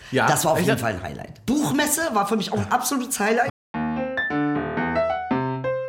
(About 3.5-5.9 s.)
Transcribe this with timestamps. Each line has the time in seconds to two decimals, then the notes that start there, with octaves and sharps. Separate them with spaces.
3.74 D#2
3.96 C4
4.17 A6
4.30 D3
4.55 D#1
4.77 E2
4.95 E5
5.10 F#5
5.31 C3
5.64 C5